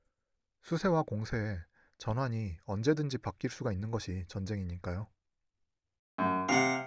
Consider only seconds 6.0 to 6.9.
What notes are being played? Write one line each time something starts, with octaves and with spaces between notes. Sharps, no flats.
F#2
C3 F5 F#5